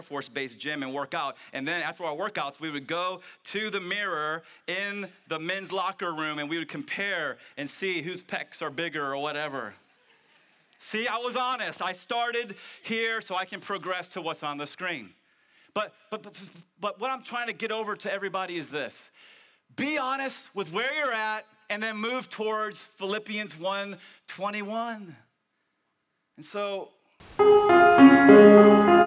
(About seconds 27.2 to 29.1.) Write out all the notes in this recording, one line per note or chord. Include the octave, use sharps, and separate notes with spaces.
G#4
F4
C#4
G#3
G#4
F4